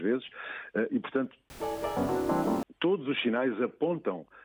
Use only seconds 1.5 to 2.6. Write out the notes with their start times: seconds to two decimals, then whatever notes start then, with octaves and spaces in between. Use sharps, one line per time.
1.60 E4 A4 D5 G#5
1.82 G#4 A#4 D5 E5 G#5
1.96 F#2 C#3 B3 C#4 D4
2.09 C4 D4 E4 F#4 A#4
2.29 E3 G3 A3 C4 D4 E4
2.46 G3 A3 A#3 C4 C#4 F4